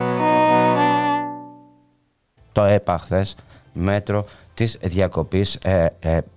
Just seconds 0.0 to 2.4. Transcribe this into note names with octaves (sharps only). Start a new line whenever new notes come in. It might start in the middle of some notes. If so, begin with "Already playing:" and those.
Already playing: B2 F#3 B3
D#4
B2 F#3 B3
D4